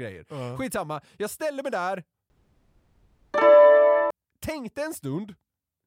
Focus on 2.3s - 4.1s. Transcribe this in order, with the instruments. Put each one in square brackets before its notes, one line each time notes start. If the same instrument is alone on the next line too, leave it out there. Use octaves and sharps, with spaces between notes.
[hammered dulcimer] D5
A4
E4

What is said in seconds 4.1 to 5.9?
tänkte en stund,